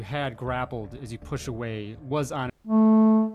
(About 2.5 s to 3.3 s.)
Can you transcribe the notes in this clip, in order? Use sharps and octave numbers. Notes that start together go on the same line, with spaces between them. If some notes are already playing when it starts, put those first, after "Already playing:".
A3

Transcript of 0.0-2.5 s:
had grappled as you push away was on